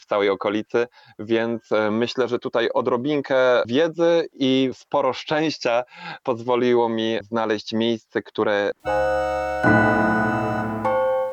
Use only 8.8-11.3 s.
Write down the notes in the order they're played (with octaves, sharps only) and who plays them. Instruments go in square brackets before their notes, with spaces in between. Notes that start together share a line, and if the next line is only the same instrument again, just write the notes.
[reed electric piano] C#2 C5 G#5 [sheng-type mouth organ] D#4 F#5 E6
[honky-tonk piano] B1 A2 [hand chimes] F#6 B6
[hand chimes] C5 G5 C#6 [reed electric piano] A5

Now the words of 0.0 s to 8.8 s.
całej okolicy, więc e, myślę, że tutaj odrobinkę wiedzy i sporo szczęścia pozwoliło mi znaleźć miejsce, które